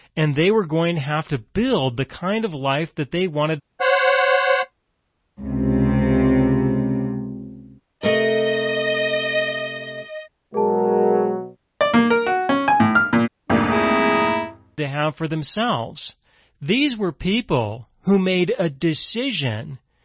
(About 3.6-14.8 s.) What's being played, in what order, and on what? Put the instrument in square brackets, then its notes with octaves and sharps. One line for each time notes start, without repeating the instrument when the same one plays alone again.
[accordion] C5 C#5 F#5
[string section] C#2 C3
[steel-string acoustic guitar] C3 A3 A#4 [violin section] D#5
[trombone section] B2 F#3 [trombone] G#3 [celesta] G#4 A5 [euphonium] A#4
[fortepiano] D5
A#3
A#4
F#4
C#4
G#5
A2
F6
A#2
[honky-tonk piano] C2 F2 G#2 [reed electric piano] A3 A#3 [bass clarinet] D4
[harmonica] E4 A#5 [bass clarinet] G#4